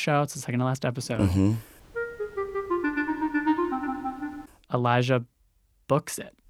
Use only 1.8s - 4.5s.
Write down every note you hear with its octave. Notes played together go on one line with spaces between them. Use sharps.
A#4
G#4
G4
G4
F4
D4
D4
D#4
D#4
D4
D#4
F4
C4
D4
C4
C4
D4